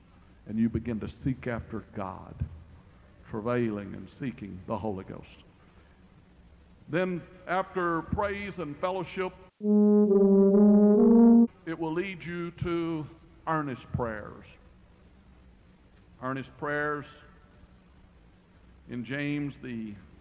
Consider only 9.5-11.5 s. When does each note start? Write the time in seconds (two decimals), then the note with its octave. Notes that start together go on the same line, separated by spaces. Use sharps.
9.63 G#3
10.07 G3
10.53 G#3
10.96 A#3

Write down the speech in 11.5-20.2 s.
it will lead you to earnest prayers. Earnest prayers in James, the